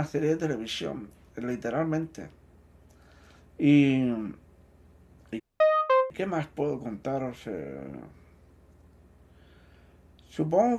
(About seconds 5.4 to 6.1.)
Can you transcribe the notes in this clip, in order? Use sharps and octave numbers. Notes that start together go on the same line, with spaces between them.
D#5
C5